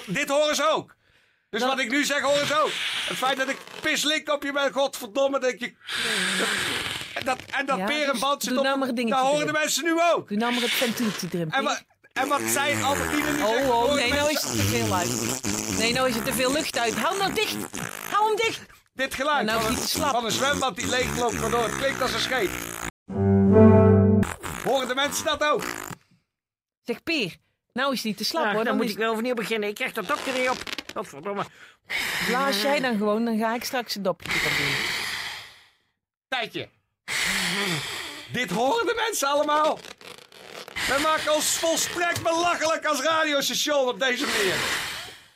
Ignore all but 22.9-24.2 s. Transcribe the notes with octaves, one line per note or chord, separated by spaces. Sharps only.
G2
G2 A3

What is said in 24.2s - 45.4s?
Horen de mensen dat ook? Zeg Peer, nou is het niet te slap hoor. dan Dan moet is, ik wel overnieuw beginnen. Ik krijg dat dokter niet op. Godverdomme. blaas jij dan gewoon, dan ga ik straks een dopje erop doen. Tijdje. Dit horen de mensen allemaal. Wij maken ons volstrekt belachelijk als radiostation op deze manier.